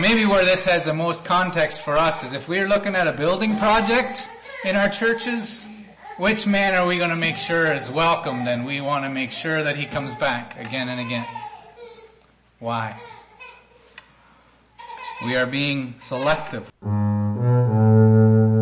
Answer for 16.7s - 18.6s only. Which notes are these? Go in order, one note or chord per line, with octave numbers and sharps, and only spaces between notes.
G#2
B2
A2